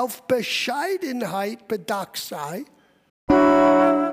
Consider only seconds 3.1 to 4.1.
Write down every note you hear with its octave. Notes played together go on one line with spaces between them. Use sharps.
F#3 D4 E4 F#4 B5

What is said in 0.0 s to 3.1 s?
auf Bescheidenheit bedacht sei